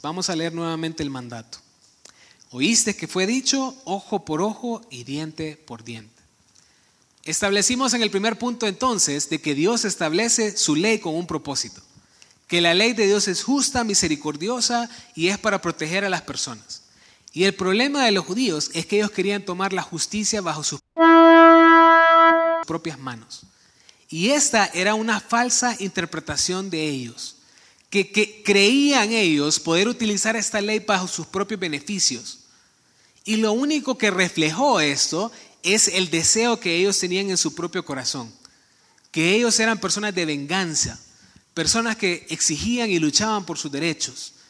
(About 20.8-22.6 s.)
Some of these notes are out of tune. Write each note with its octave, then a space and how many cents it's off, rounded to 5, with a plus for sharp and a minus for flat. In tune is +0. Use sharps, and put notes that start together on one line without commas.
E4 +0 E5 +0